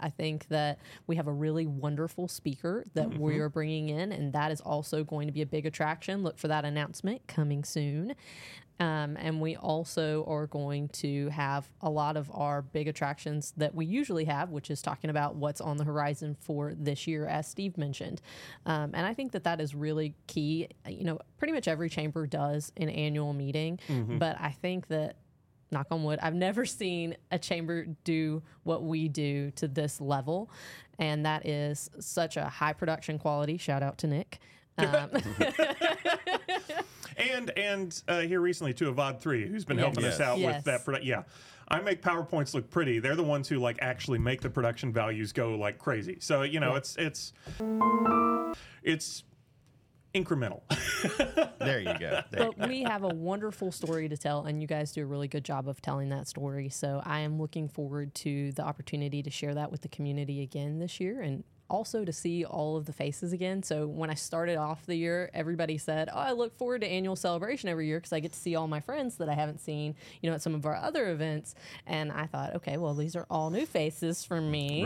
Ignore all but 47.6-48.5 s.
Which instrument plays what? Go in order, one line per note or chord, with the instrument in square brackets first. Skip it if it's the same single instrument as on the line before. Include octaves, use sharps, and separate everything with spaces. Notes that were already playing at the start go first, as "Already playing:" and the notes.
Already playing: [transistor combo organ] A3
[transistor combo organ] A#3 [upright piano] C6
[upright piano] E6
[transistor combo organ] E4 [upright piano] D6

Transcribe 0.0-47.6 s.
I think that we have a really wonderful speaker that mm-hmm. we are bringing in, and that is also going to be a big attraction. Look for that announcement coming soon. Um, and we also are going to have a lot of our big attractions that we usually have, which is talking about what's on the horizon for this year, as Steve mentioned. Um, and I think that that is really key. You know, pretty much every chamber does an annual meeting, but I think that knock on wood, I've never seen a chamber do what we do to this level. And that is such a high production quality. Shout out to Nick. Um, And and uh, here recently to Avad three, who's been Yes. helping us out Yes. with that. Produ- yeah, I make powerpoints look pretty. They're the ones who like actually make the production values go like crazy. So you know, Yeah. it's it's